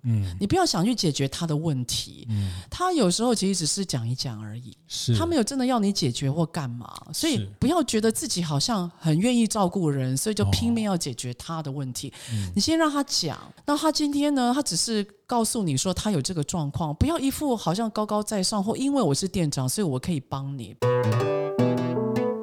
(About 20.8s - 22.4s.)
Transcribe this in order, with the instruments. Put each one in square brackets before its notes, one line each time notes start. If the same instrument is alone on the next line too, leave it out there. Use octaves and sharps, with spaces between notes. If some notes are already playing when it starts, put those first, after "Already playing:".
[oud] B2 [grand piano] B4
[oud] A2
B2
[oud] D3 [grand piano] G4
[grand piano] B2 [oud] E3
[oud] E3
[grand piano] A3
[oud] B3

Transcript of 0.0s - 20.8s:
嗯，你不要想去解决他的问题。嗯，他有时候其实只是讲一讲而已。是，他没有真的要你解决或干嘛，所以不要觉得自己好像很愿意照顾人，所以就拼命要解决他的问题。哦，你先让他讲，那他今天呢？他只是。告诉你说他有这个状况，不要一副好像高高在上或因为我是店长，所以我可以帮你。